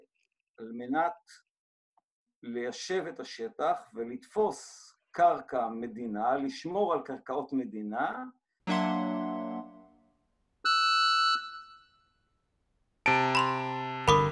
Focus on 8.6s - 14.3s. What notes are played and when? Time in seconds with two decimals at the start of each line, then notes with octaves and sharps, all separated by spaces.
8.67 F#3 A#3 D4 E5 F#5 C6
10.65 E6 F#6
13.06 C3 A5 D7
13.35 B5 C6 F7
14.08 G1 D3 A#4 B5 D6 D#6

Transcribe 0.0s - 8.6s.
על מנת ליישב את השטח ולתפוס קרקע מדינה, לשמור על קרקעות מדינה,